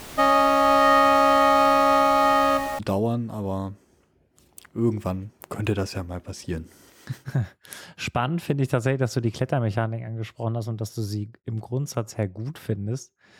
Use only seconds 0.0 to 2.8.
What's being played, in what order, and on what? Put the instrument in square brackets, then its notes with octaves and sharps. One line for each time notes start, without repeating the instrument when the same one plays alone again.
[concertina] C#4 D#5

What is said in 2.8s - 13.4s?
dauern, aber irgendwann könnte das ja mal passieren. Spannend finde ich tatsächlich, dass du die Klettermechanik angesprochen hast und dass du sie im Grundsatz her gut findest.